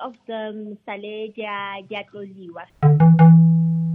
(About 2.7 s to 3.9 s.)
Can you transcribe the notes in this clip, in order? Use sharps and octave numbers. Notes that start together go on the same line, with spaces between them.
D3
E3
E3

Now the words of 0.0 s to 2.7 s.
of them sale dia dia tloliwa